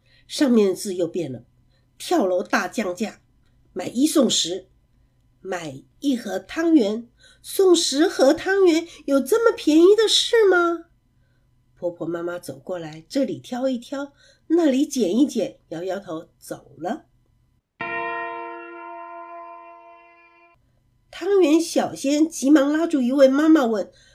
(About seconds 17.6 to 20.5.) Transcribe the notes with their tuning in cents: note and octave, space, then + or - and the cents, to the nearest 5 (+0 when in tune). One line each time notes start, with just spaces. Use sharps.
F4 -40 A#4 +0